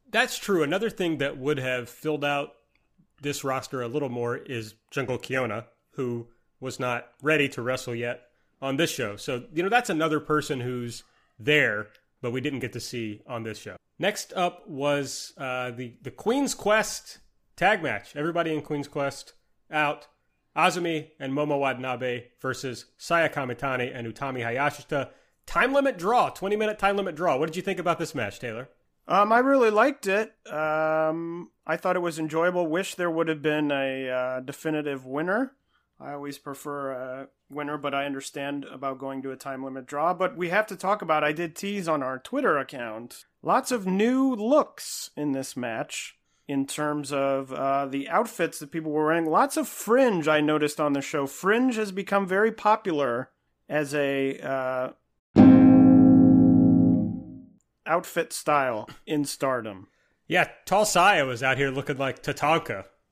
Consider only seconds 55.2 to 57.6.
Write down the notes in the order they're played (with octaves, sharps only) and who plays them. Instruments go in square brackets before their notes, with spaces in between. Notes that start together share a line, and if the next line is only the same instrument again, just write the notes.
[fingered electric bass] A#1 G#2 C4